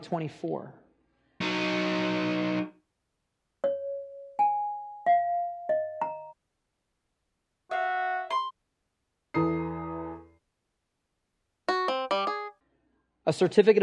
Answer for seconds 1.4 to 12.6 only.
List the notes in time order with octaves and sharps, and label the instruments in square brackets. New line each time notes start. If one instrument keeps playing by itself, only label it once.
[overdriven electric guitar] F#3 D#4
[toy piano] C#5
G#5
F5
D#5
A#5
[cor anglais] F#4 [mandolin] E5 F5
[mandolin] C6
[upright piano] E2 E3 A4 A#5 D#6 C7
[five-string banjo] F#4
C4
G3
G#4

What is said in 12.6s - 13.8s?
A certificate